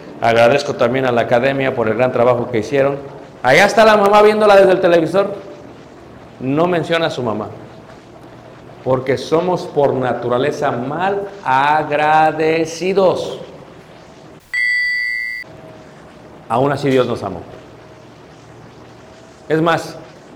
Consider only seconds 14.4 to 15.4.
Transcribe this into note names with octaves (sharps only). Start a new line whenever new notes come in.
B6 C7